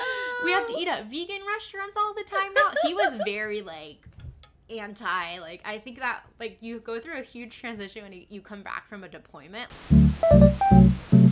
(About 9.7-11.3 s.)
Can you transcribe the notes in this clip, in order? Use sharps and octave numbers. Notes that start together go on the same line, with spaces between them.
D2 D3 F#3 A3
E5
C2 C3 F#3 A3 D5
D5
G5
C2 C3 F#3 A3
C3 F#3 A3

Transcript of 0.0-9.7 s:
we have to eat at vegan restaurants all the time now. He was very like anti. Like, I think that like you go through a huge transition when you, come back from a deployment.